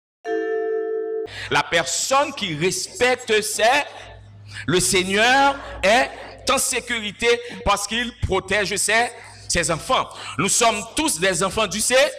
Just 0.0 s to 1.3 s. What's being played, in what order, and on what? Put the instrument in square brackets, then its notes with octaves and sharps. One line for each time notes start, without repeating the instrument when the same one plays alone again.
[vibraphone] E4 G4 A4 F5